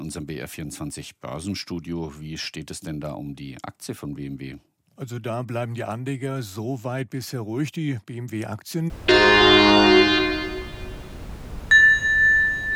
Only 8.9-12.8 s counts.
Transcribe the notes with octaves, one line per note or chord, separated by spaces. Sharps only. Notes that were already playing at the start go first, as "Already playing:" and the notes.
G#2 D#4 F4 F#4
A6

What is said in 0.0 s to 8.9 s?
unserem BR24 Börsenstudio. Wie steht es denn da um die Aktie von BMW? Also da bleiben die Anleger so weit bisher ruhig. Die BMW-Aktien